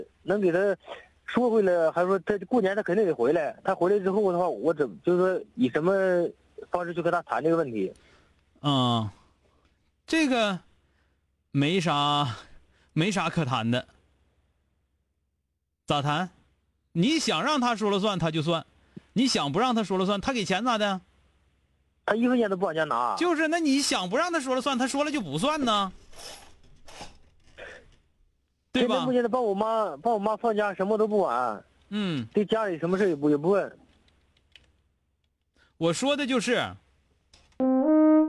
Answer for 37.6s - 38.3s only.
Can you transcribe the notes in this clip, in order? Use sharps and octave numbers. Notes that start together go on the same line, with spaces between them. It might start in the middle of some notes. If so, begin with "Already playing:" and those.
Already playing: C4
D#4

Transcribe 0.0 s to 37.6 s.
能给他说回来，还说他过年他肯定得回来。他回来之后的话，我怎就是说以什么方式去跟他谈这个问题？嗯，这个没啥没啥可谈的，咋谈？你想让他说了算，他就算；你想不让他说了算，他给钱咋的？他一分钱都不往家拿，就是，那你想不让他说了算，他说了就不算呢，对吧？目前他把我妈把我妈放家，什么都不管，嗯，对家里什么事也不也不问。我说的就是，